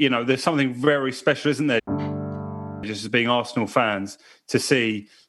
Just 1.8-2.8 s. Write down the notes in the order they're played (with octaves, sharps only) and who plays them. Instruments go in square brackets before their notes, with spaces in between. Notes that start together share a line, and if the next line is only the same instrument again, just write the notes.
[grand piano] G2 D3 A3